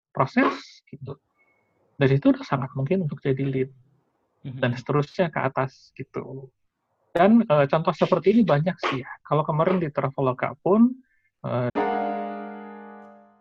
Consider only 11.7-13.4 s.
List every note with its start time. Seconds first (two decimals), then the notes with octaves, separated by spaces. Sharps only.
11.75 G#3 D4 G#4 A#4 F5 F#5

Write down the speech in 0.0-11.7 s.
process gitu. Dari itu udah sangat mungkin untuk jadi lead mhm. dan seterusnya ke atas gitu. Dan uh, contoh seperti ini banyak sih ya. Kalau kemarin di Traveloka pun, uh,